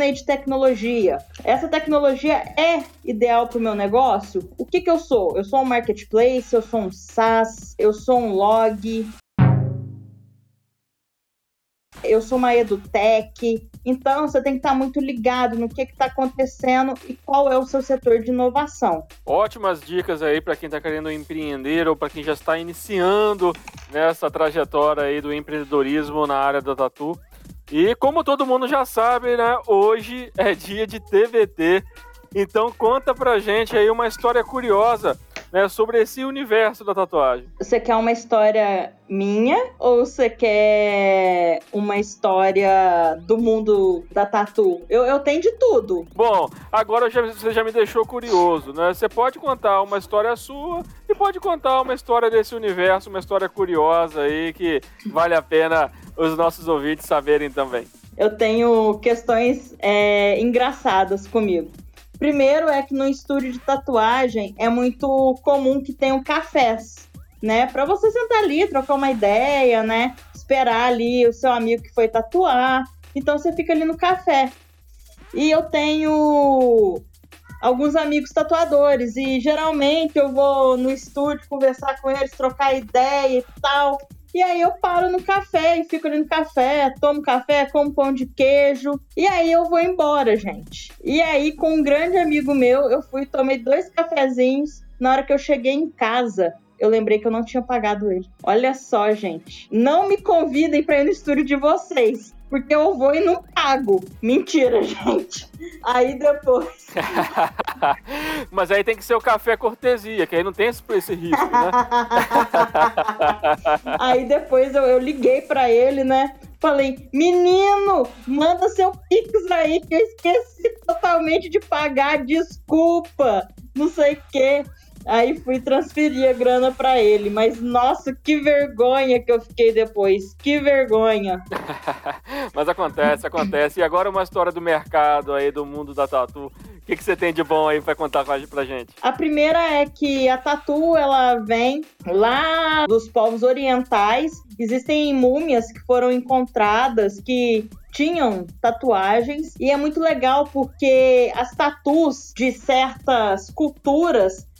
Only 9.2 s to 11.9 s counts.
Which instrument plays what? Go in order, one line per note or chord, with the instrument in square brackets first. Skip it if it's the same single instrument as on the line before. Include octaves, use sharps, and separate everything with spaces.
[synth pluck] G#2 C3 F#3